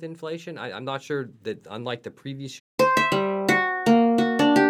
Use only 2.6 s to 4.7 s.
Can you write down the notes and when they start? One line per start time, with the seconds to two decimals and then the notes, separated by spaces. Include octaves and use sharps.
2.79 C5
2.97 E5
3.12 G3
3.49 F#4
3.86 A#3
4.18 F#4
4.39 D4
4.56 G4